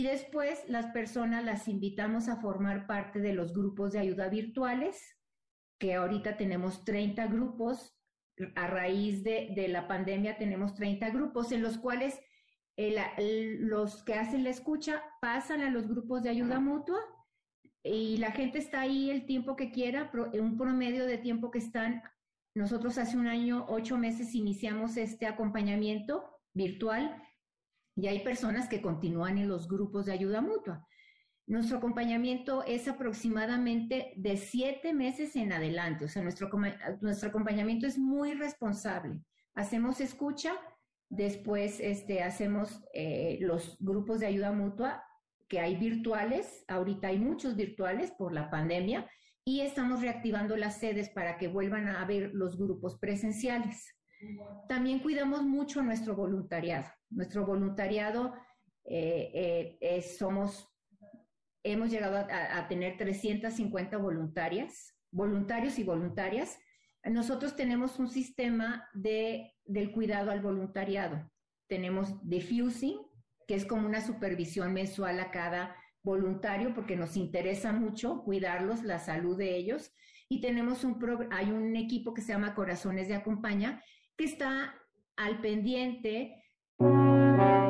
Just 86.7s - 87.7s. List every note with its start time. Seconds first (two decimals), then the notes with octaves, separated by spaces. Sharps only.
86.81 B2 C#4
87.35 G3